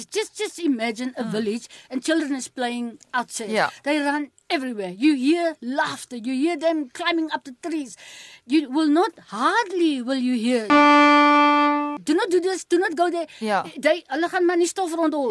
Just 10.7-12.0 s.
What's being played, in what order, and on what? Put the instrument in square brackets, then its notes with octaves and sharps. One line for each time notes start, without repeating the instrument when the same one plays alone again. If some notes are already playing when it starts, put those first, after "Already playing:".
Already playing: [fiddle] D4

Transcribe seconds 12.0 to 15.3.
Do not do this. Do not go there. Ja. Eh, they hulle gaan maar nie stof rondhol.